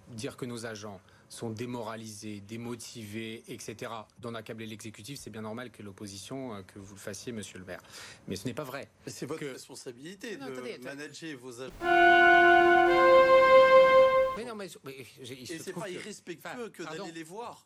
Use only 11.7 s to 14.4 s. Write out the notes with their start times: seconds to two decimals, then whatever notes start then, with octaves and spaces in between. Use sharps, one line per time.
11.82 F4 F#5
12.87 C5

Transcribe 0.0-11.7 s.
Dire que nos agents sont démoralisés, démotivés, etc., d'en accabler l'exécutif, c'est bien normal que l'opposition, euh, que vous le fassiez, monsieur le maire. Mais ce n'est pas vrai. C'est votre responsabilité de manager vos agents.